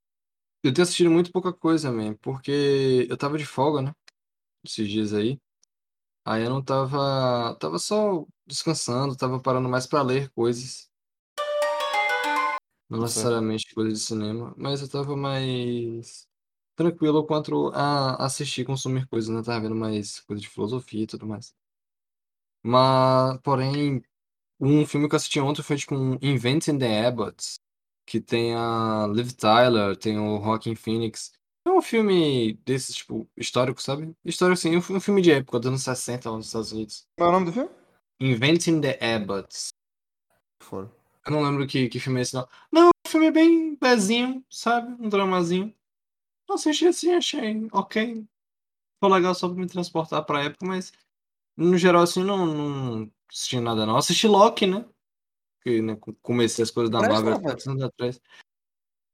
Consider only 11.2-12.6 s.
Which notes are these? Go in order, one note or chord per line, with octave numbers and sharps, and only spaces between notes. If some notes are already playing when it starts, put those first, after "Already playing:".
D5
A#5
C#5
G#4
B4
D4
C6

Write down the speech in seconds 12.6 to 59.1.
Não necessariamente coisas de cinema, mas eu tava mais tranquilo quanto a assistir, consumir coisas, né? Tava vendo mais coisa de filosofia e tudo mais. Mas, porém, um filme que eu assisti ontem foi tipo um Inventing the Abbots, que tem a Liv Tyler, tem o Joaquin Phoenix. É um filme desses, tipo, histórico, sabe? Histórico, assim, um fi- filme de época, dos anos 60 lá nos Estados Unidos. Qual é o nome do filme? Inventing the Abbots. Fora. Eu não lembro que, que filme é esse, não. Não, um filme bem bezinho, sabe? Um dramazinho. Eu assisti assim, achei ok. Foi legal só pra me transportar pra época, mas no geral, assim, não, não assisti nada, não. Assisti Loki, né? Porque né, co- comecei as coisas da Presta, Marvel há anos atrás.